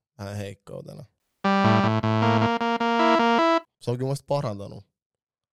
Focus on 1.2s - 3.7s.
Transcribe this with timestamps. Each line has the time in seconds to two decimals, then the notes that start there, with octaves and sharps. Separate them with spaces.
1.44 G3
1.64 A2
1.84 A2
2.03 A2
2.22 A#3
2.41 A#3
2.61 A#3
2.80 A#3
2.99 E4
3.19 A#3
3.38 E4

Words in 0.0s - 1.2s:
vähän heikkoutena.